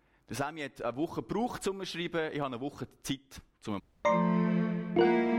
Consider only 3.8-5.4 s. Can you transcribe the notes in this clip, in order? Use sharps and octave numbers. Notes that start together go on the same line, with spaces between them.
F3 A3 D5 A#5 C6
G#3 A#3 E4 F4 A#4 F#5